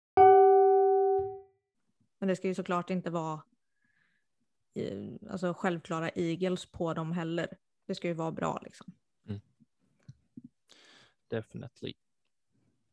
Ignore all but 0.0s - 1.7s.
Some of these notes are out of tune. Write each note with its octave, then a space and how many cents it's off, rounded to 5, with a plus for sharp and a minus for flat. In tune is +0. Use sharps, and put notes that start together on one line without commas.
G4 +0 F#5 +25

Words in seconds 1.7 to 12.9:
Men det ska ju såklart inte vara i- alltså självklara eagles på dem heller. Det ska ju vara bra liksom. Definitely.